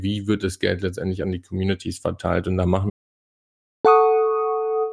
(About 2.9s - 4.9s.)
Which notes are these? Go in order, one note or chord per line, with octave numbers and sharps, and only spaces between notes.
A4 F#5 C#6 D#6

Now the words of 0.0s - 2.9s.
wie wird das Geld letztendlich an die Communities verteilt? Und da machen